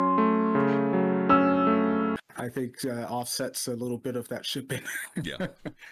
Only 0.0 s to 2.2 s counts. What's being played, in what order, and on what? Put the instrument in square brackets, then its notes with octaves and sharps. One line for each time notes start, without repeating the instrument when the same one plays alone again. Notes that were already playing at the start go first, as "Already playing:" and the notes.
Already playing: [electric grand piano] F#3 C#4 [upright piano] C6
[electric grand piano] A3
C#3
F#3
[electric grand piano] C#4 [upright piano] E6
[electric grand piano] A3